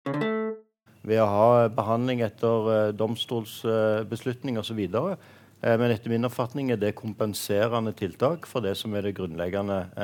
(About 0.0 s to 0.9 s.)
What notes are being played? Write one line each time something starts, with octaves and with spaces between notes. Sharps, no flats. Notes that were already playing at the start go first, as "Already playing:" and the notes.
C#3
D3
A3